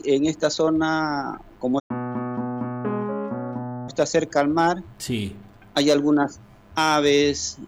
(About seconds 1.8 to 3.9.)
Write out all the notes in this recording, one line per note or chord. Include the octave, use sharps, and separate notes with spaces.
B2
B2
B2
B2
G#3
C#4
B2
B2